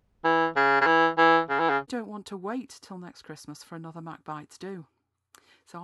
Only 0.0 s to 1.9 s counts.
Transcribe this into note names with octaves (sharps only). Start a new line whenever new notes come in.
E3
C#3
C#3
E3
E3
C#3
E3
C#3